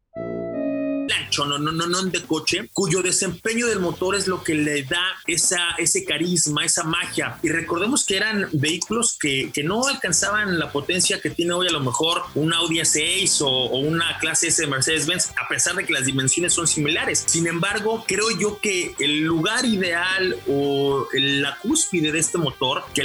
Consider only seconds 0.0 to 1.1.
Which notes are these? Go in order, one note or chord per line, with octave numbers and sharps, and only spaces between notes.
A#1 E5
C#4 D#5